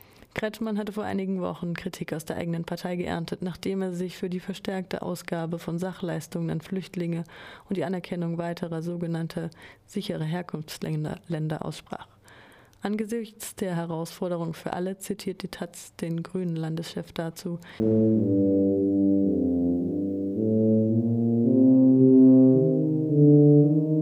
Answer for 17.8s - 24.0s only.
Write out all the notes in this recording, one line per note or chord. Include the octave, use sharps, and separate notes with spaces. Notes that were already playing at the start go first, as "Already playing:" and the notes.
Already playing: A2
G2
G2
F2
G2
A2
A#2
C3
C3
D#3
D3
D#3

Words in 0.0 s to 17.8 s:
Kretschmann hatte vor einigen Wochen Kritik aus der eigenen Partei geerntet, nachdem er sich für die verstärkte Ausgabe von Sachleistungen an Flüchtlinge und die Anerkennung weiterer sogenannter sichere Herkunftsländer Länder aussprach. Angesichts der Herausforderung für alle zitiert die Taz den grünen Landeschef dazu,